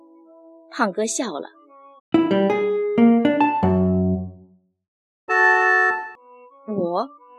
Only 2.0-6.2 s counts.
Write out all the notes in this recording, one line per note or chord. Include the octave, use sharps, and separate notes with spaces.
E4
G3
G#4
A#3
D4
A5
F#2
F#4 A4 A5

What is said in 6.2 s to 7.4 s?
我